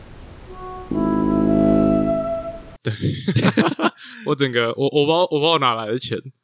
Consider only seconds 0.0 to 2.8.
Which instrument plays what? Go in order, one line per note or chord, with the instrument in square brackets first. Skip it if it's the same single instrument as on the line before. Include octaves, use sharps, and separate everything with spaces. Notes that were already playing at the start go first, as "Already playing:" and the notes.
[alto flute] F#4
[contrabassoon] G#1 [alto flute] E4
[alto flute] E5